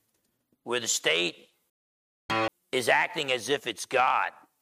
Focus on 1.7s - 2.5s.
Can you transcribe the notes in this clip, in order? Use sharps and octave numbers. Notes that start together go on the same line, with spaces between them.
A2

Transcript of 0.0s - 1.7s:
where the state